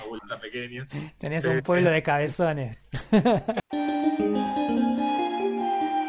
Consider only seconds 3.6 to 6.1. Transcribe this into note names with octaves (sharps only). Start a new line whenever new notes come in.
D4 G5
D4
D#4
G#3
C4 G#5
C4
D4
A#3
C4
C4
D4 G#5
F4
G4
F4 G5
D#4